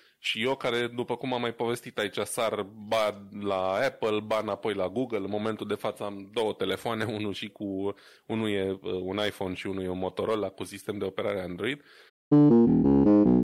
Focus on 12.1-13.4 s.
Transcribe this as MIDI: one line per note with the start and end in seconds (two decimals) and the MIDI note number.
12.32 12.49 50
12.50 12.63 46
12.67 12.83 28
12.84 13.05 37
13.05 13.22 44
13.25 13.39 35